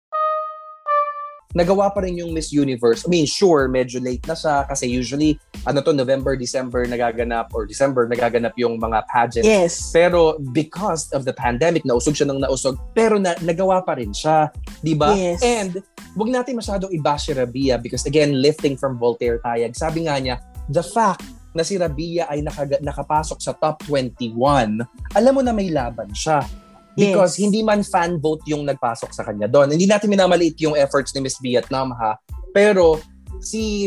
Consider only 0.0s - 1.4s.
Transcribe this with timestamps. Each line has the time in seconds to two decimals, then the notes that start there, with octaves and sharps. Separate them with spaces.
0.13 D#5
0.87 D5